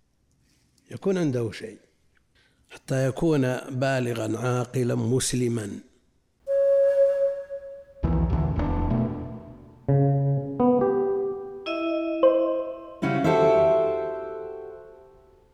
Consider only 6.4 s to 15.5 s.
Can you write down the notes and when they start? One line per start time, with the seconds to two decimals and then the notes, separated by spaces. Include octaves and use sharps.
6.48 C#5
8.03 B1 E2 D#3 E3
8.30 A1 D2 D3 E3
8.56 D1 E2 E3 D4
8.90 B2 A3
9.89 C#3
10.60 B3
10.81 G4
11.66 E4 D#5 E5
12.23 C5
13.02 C#3 G3 C#4 E4 F#4
13.24 F#4 G4 A4 C5 E5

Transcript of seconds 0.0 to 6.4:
يكون عنده شيء حتى يكون بالغا عاقلا مسلما.